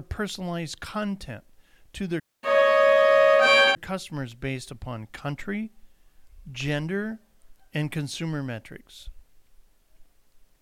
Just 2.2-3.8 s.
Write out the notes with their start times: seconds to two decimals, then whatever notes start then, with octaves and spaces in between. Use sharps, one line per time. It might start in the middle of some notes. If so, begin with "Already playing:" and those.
2.45 C#5 D#5
3.41 C#5 G5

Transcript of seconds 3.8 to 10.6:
customers based upon country, gender, and consumer metrics.